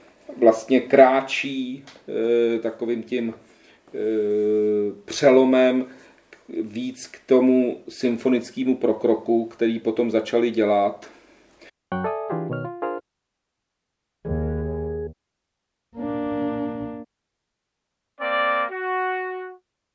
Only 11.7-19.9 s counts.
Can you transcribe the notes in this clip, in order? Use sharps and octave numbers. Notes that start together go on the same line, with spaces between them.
F#2 F#3 G5 C#6 F#6 G6
A4 D5 E5 G#5 D#6
E3 D4 E4 F4 G4 G#4
B2 D#3 C#5 F6
F4
D4 F4 G#4 A#4 C5 F6
D#2 G#4
A#3 D4
A#3 C4 D5
F#4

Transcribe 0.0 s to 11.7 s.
vlastně kráčí e, takovým tím e, přelomem víc k tomu symfonickému prokroku, který potom začali dělat